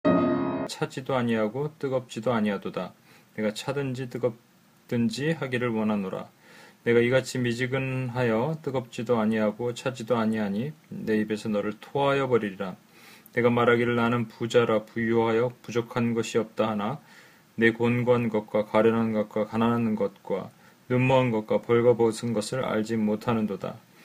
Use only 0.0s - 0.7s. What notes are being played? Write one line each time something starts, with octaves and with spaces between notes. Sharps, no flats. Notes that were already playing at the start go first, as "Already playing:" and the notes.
G1 F2 C#3 F3 G#3 D#5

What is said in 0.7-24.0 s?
차지도 아니하고 뜨겁지도 아니하도다. 내가 차든지 뜨겁든지 하기를 원하노라. 내가 이같이 미지근하여 뜨겁지도 아니하고 차지도 아니하니 내 입에서 너를 토하여 버리리라. 내가 말하기를 나는 부자라 부유하여 부족한 것이 없다 하나 내 곤고한 것과 가련한 것과 가난한 것과 눈먼 것과 벌거벗은 것을 알지 못하는도다.